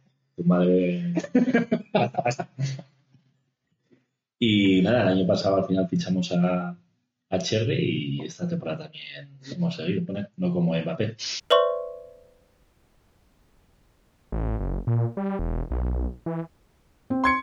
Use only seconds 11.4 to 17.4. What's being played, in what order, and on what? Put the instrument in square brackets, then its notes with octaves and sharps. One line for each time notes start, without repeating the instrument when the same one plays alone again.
[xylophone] B4 C5 D5 E5 C6 C#6
[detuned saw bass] A1
F#1
A#2
G3
E1
B1
E3
[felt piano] C4
[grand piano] C6 G#6 C#7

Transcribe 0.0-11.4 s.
Tu madre. y nada, el año pasado al final fichamos a, a Cherry y esta temporada también hemos seguido, pone, no como Mbappé.